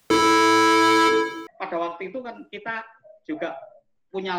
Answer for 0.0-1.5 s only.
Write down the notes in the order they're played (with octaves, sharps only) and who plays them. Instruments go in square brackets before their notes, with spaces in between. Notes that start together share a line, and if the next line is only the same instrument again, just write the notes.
[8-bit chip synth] E4 A4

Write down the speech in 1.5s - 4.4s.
pada waktu itu kan kita juga punya